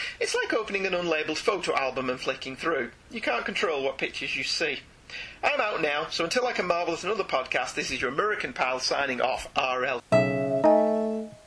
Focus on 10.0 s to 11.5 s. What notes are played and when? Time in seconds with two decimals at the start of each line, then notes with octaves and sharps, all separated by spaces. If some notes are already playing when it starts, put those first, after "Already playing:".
10.12 B1 C#3 E5
10.64 A3 D#4 D#5 G#5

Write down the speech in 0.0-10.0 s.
it's like opening an unlabelled photo album and flicking through. You can't control what pictures you see. I'm out now, so until I can marvel at another podcast, this is your American pal signing off, R.L.